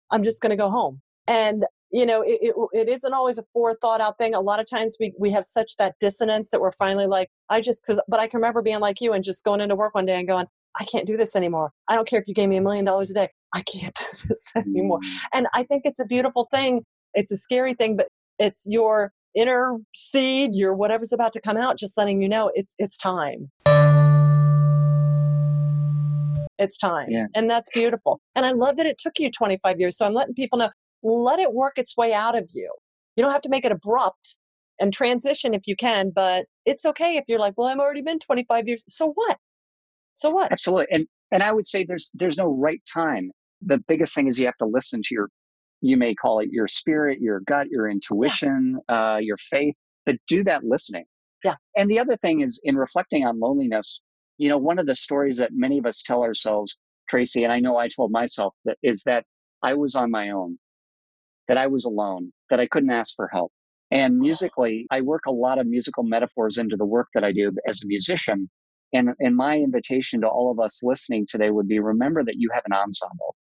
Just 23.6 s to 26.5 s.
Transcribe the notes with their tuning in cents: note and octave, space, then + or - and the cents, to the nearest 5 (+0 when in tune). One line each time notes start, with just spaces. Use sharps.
D3 +0 D5 +0